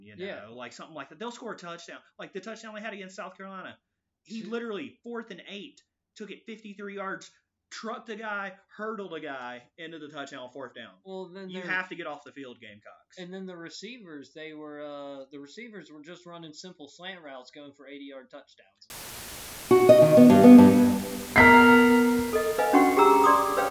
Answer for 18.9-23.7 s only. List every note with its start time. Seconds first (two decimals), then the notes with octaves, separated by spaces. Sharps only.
19.71 F#4
19.89 D#5
20.02 D#3
20.17 B3
20.30 G2
20.43 B3
20.58 G2
21.36 B3 A#4 A#5 B6 C7
22.33 A4 D#5
22.58 B4 D#5 F5 G#5
22.73 C#4 D4 F#4 F#5 G5 C#6
22.97 G4 G#4 G5 A#5 E6
23.24 D5 C6 D6 D#6
23.57 B4 C#5 F5 G5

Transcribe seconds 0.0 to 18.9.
You know, Yeah. like something like that. They'll score a touchdown. Like the touchdown they had against South Carolina. He literally fourth and eight took it 53 yards, trucked a guy, hurdled a guy into the touchdown on fourth down. Well, then You have to get off the field, Gamecocks. And then the receivers, they were uh, the receivers were just running simple slant routes, going for 80 yard touchdowns.